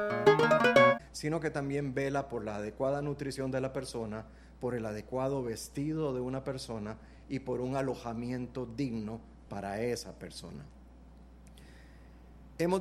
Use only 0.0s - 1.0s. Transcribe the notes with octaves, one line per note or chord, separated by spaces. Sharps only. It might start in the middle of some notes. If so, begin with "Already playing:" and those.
Already playing: G#3
A#2
D#3 G#4
A#4
A#3
D#5
A#3 B4
B2 C#5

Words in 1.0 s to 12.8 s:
sino que también vela por la adecuada nutrición de la persona, por el adecuado vestido de una persona y por un alojamiento digno para esa persona. Hemos